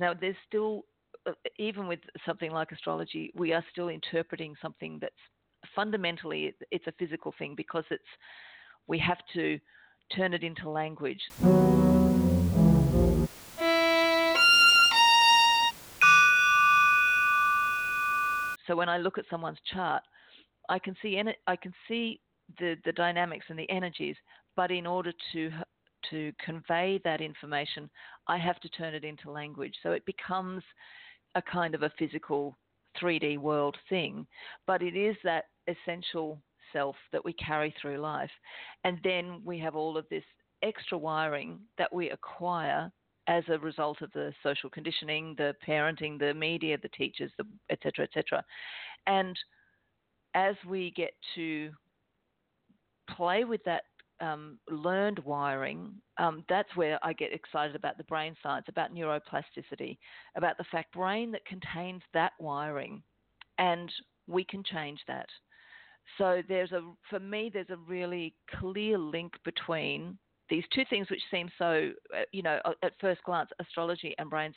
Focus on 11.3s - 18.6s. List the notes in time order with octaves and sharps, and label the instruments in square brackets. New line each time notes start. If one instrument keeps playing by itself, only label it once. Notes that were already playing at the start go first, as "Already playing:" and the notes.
[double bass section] D#2 F#3 B3
F2
C#2 E3
A#1 D#2 F3
[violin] E4
F6
A#5
[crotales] D6 F#6 D#7